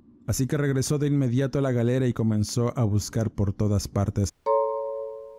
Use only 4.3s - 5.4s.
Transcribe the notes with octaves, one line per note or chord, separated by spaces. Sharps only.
A4 C#5 A#5 C6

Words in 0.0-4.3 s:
así que regresó de inmediato a la galera y comenzó a buscar por todas partes